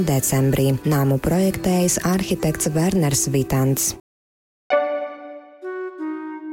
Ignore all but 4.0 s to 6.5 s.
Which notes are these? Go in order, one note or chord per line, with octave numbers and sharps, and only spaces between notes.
D4 D5 F#5
F#4
D#4